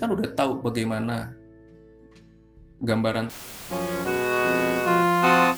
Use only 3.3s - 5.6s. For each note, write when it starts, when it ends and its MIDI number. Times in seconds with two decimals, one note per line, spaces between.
3.70 4.18 42
3.70 4.02 53
3.70 4.02 61
4.05 5.00 47
4.05 5.00 56
4.05 5.00 66
4.44 4.78 41
4.86 5.54 53
4.86 5.49 65
5.23 5.50 60
5.23 5.49 66
5.23 5.50 81
5.23 5.50 87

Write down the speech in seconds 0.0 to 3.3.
kan udah tahu bagaimana gambaran